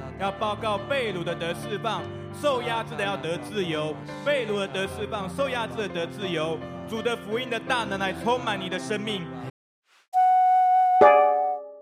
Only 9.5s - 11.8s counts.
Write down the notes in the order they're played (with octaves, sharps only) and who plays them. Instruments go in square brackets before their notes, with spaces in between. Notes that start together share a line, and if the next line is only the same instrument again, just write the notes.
[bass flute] F#5
[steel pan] G#4 D5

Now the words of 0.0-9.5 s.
要报告被掳的得释放。受压制的要得自由，被掳的得释放，受压制的得自由。主的福音的大能来充满你的生命，